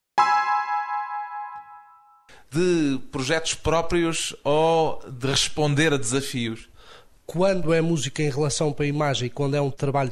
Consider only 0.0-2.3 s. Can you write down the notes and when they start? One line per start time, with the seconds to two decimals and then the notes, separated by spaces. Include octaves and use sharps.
0.18 G#5 B5 C6 E6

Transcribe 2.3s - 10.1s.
de projetos próprios ou de responder a desafios? Quando é música em relação para a imagem e quando é um trabalho